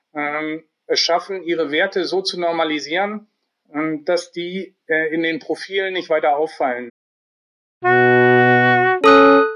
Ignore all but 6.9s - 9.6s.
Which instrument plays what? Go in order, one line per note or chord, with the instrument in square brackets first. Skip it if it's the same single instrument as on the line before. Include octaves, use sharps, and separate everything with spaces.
[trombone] B2 [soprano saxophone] F#4
[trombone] C#4 [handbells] A4 D#6 F#6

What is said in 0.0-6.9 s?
ähm, es schaffen, ihre Werte so zu normalisieren, ähm, dass die äh, in den Profilen nicht weiter auffallen.